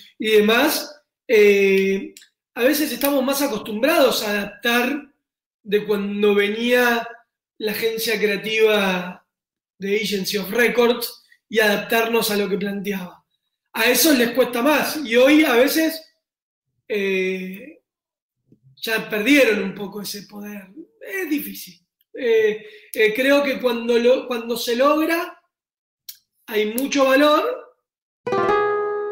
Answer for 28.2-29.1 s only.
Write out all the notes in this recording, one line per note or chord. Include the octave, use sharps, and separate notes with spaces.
B4
G4
F4
E5
G#4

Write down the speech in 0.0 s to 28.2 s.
y demás, eh, a veces estamos más acostumbrados a adaptar de cuando venía la agencia creativa de Agency of Records y adaptarnos a lo que planteaba. A eso les cuesta más y hoy a veces eh, ya perdieron un poco ese poder. Es difícil. Eh, eh, creo que cuando, cuando se logra hay mucho valor,